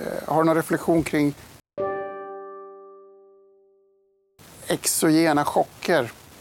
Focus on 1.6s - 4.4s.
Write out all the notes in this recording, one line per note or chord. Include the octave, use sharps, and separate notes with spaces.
G4 D5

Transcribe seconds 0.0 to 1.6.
Eh, har du någon reflektion kring